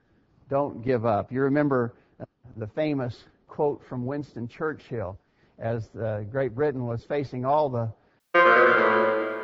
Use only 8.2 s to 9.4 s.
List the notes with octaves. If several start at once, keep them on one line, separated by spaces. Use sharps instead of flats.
F3
A#2
B2
A#2
A2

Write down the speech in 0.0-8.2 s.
Don't give up. You remember the famous quote from Winston Churchill as uh, Great Britain was facing all the